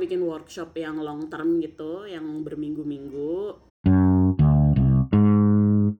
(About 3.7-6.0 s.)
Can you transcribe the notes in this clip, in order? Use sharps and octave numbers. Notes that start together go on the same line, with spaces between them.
F#2
D2
C2
G#2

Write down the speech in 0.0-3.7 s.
bikin workshop yang long term gitu yang berminggu-minggu